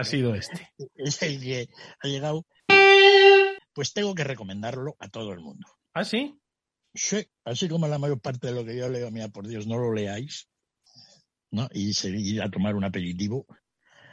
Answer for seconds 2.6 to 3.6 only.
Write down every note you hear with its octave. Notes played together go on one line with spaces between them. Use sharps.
G4